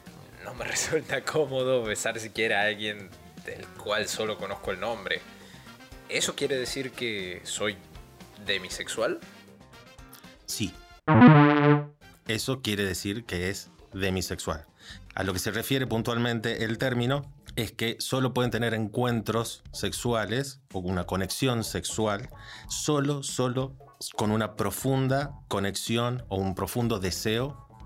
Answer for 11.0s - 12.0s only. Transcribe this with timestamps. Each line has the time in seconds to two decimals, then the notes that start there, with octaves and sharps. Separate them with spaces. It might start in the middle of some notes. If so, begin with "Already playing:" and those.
11.08 D#3
11.14 A2
11.21 B3
11.28 D#3
11.34 D3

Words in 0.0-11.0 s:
No me resulta cómodo besar siquiera a alguien del cual solo conozco el nombre. ¿Eso quiere decir que soy demisexual? Sí,